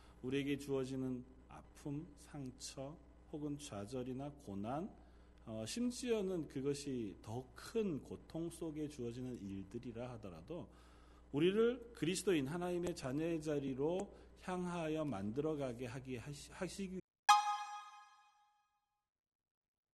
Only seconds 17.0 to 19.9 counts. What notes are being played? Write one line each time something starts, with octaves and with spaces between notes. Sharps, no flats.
G#5 C6 D#6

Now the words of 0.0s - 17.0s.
우리에게 주어지는 아픔, 상처, 혹은 좌절이나 고난, 어, 심지어는 그것이 더큰 고통 속에 주어지는 일들이라 하더라도 우리를 그리스도인 하나님의 자녀의 자리로 향하여 만들어가게 하기 하시기